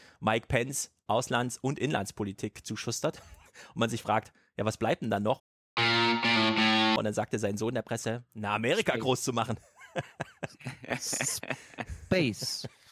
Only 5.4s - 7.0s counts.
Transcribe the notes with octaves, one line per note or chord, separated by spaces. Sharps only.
A#2
A#2
A2
A2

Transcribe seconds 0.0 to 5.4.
Mike Pence Auslands- und Inlandspolitik zuschustert. Und man sich fragt, ja, was bleibt denn dann noch?